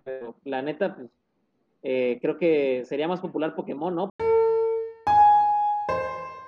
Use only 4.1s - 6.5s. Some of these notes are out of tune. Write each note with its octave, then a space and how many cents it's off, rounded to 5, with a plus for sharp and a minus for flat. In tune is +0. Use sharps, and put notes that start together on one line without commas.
A4 +40
G#5 +0
C5 +0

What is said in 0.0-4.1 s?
Pero la neta, pues, eh, creo que sería más popular Pokémon, ¿no?